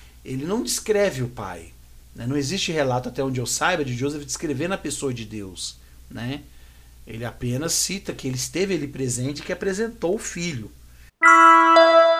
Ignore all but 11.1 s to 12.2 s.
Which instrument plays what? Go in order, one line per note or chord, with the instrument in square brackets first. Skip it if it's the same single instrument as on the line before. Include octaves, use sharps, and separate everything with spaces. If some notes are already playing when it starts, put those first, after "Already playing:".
[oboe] E4 [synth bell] C#6 F6 B6
[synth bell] E5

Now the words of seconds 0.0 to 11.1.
ele não descreve o pai. Né? Não existe relato, até onde eu saiba, de Joseph descrevendo a pessoa de Deus, né? Ele apenas cita que ele esteve ali presente e que apresentou o filho.